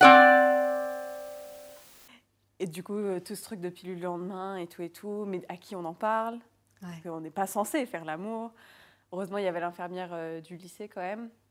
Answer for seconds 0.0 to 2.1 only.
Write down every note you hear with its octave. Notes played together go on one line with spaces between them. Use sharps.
C4 D5 F#5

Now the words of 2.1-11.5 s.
Et du coup, euh, tout ce truc de pilule le lendemain et tout et tout, mais à qui on en parle? Parce qu'on n'est pas censé faire l'amour. Heureusement, il y avait l'infirmière euh, du lycée quand même.